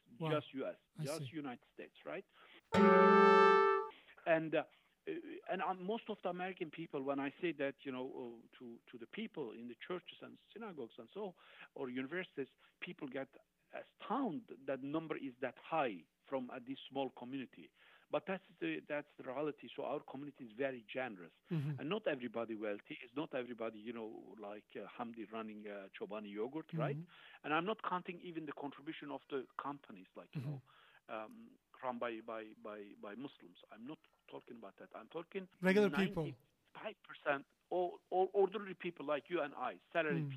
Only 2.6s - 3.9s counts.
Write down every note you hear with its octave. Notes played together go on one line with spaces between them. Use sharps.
F#3 G#3 G4 A4